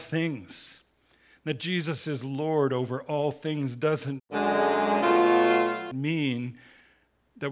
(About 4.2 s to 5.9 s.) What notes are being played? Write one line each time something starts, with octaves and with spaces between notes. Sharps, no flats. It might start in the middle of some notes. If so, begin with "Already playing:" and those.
F#2 D3 G#3
B2 F#3 A3 F4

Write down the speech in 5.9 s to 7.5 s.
mean that